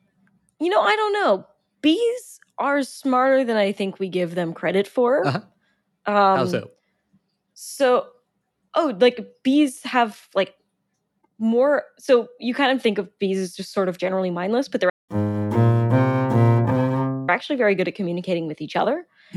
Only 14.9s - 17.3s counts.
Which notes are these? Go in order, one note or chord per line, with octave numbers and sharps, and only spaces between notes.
G#2
A#2
C3
A#2
C3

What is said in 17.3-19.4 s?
actually very good at communicating with each other.